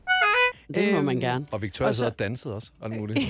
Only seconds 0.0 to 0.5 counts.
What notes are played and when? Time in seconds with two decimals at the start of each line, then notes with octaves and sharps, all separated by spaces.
0.09 F#5
0.22 G#4
0.34 B4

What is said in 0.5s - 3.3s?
Det må Øhm, man gerne. Og Victoria Og så- sad og dansede også, og muligt.